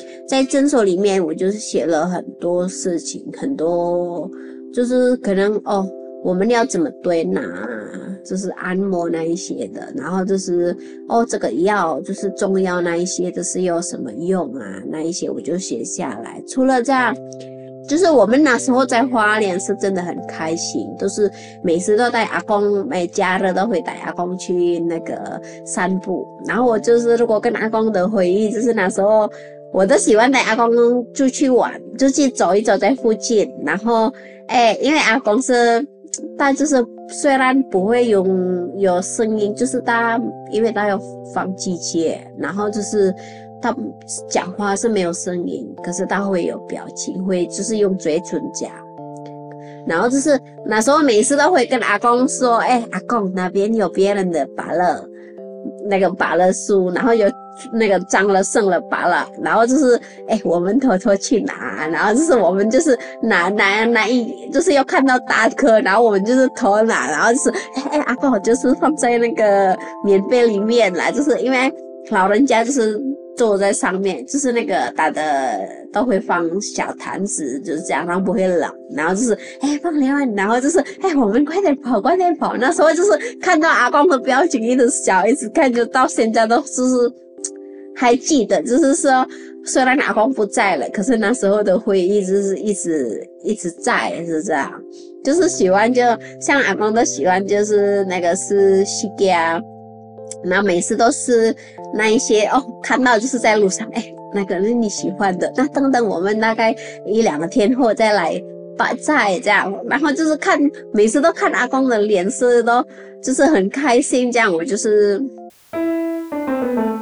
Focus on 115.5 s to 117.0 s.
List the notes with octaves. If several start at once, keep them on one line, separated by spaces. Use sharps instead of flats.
E4
D4
C4
B3
A3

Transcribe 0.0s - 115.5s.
在诊所里面我就是写了很多事情，很多就是可能哦，我们要怎么对拿，就是按摩那一些的，然后就是哦这个药就是中药那一些，就是有什么用啊，那一些我就写下来。除了这样。就是我们那时候在花莲是真的很开心，都是每次都带阿公，每家的都会带阿公去那个散步。然后我就是如果跟阿公的回忆，就是那时候我都喜欢带阿公出去玩，就去走一走在附近。然后哎，因为阿公是，他就是虽然不会有有声音，就是他因为他要放机械，然后就是。他讲话是没有声音，可是他会有表情，会就是用嘴唇讲。然后就是那时候每次都会跟阿公说：“哎，阿公那边有别人的芭乐，那个芭乐树，然后有那个脏了剩了芭乐，然后就是哎，我们偷偷去拿，然后就是我们就是拿拿拿一，就是要看到大颗，然后我们就是偷拿，然后就是哎，阿公就是放在那个棉被里面啦，就是因为老人家就是。”坐在上面，就是那个打的都会放小毯子，就是这样，然后不会冷。然后就是哎放另外，然后就是哎我们快点跑，快点跑。那时候就是看到阿光的表情一直笑，一直看，就到现在都就是还记得。就是说虽然阿光不在了，可是那时候的回忆就是一直一直在，是这样。就是喜欢就像阿光都喜欢，就是那个是西家。然后每次都是那一些哦，看到就是在路上，哎，那个是你喜欢的。那等等，我们大概一两个天后再来摆菜这样。然后就是看，每次都看阿公的脸色都就是很开心这样。我就是